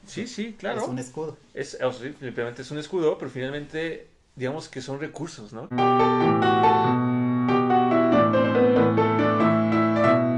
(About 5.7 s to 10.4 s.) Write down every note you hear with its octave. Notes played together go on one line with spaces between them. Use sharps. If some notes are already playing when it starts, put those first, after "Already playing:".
Already playing: B2
G4 G5
A4 A5
A2 E3 G4 G5
F#4 F#5
A4 A5
B2
B2 G4 G5
F#4 F#5
E4 E5
A2 E3 D4 D5
C4 C5
C5
B3 B4
A2 E3 B3 B4
A3 A4
D4 D5
A2 E3 E4 E5
E4 E5
D5
B2 E4 E5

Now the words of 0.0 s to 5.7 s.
Sí, sí, claro. Es un escudo. Es, simplemente es un escudo, pero finalmente, digamos que son recursos, ¿no?